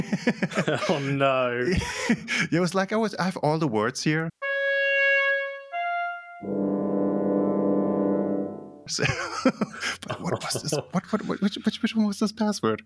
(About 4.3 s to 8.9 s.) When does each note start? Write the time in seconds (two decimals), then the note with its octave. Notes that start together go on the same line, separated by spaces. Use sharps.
4.43 C#5
5.73 F5
6.42 G#1 G2 D3 E3